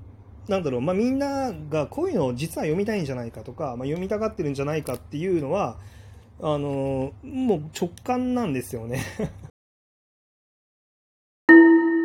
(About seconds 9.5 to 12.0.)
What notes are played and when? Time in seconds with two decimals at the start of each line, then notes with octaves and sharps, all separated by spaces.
11.49 E4